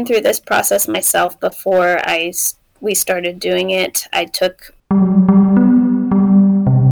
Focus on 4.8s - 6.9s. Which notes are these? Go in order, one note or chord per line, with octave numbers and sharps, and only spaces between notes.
G3
F#3
G3
B3
G3
C3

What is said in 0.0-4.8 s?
through this process myself before I we started doing it. I took